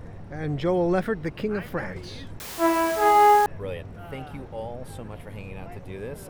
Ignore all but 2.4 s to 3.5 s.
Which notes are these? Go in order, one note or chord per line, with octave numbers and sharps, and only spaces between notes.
E4
G#4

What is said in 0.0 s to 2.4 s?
And Joel Leffert, the King of France.